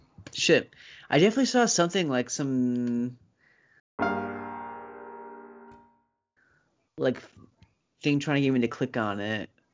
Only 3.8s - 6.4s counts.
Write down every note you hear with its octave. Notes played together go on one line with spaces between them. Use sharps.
A#1 G2 F5